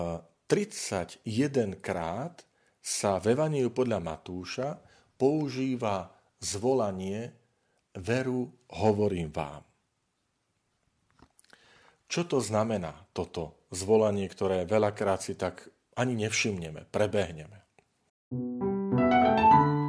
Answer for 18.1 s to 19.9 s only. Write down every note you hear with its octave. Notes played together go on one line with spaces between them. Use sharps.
B2
G3
B2
E5
F#5
A3 G5
A5
D3 B5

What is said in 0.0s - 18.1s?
31 e, krát sa v Evaniu podľa Matúša používa zvolanie veru hovorím vám. Čo to znamená toto zvolanie, ktoré veľakrát si tak ani nevšimneme, prebehneme?